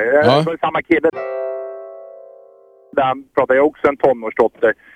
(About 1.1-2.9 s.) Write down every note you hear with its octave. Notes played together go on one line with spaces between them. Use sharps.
G4 A#4 C5 C#5 E5 F5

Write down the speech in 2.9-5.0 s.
där, pratar ju också en tonårsdotter.